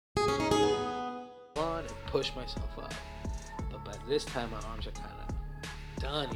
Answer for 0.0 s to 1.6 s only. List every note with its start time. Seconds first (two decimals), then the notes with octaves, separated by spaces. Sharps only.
0.17 G#4
0.28 C#4
0.40 D#4
0.51 G#4
0.63 B3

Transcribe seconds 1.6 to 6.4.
on and push myself up. But by this time, my arms are kind of done,